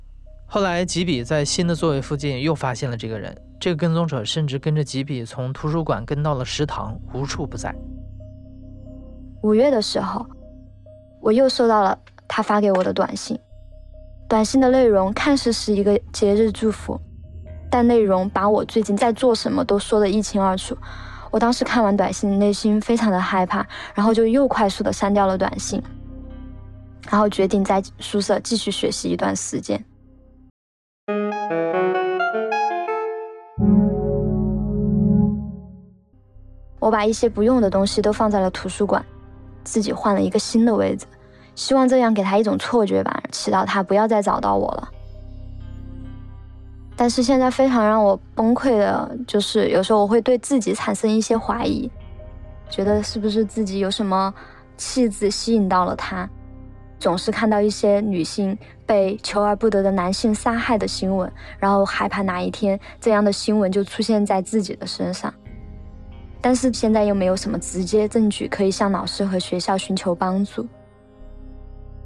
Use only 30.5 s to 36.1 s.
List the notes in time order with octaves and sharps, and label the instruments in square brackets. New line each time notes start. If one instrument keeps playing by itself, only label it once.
[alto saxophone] G#3
G#5
E3
F#3
F#4
F5
A3
G#5
F4
A4
[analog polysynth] A1 D2 F#3 G#3